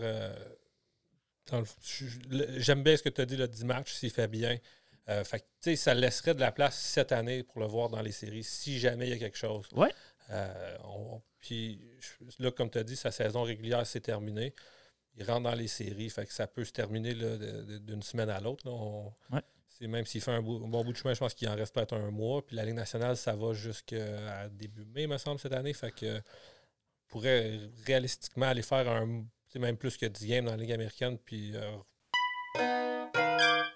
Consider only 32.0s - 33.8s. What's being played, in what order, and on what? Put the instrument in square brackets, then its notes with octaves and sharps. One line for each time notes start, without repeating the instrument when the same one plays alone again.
[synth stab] B5
[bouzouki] B3 D#4
D#3 B4 F5
[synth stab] D6 G6 G#6